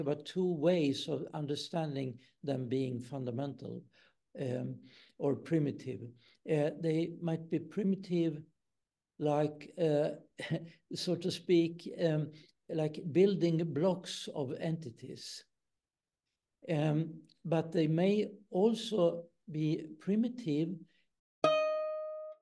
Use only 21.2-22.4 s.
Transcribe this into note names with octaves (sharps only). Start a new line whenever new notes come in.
D#5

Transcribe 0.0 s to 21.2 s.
about two ways of understanding them being fundamental. Um, or primitive. Uh, they might be primitive, like, uh, so to speak, um, like building blocks of entities. Um, but they may also be primitive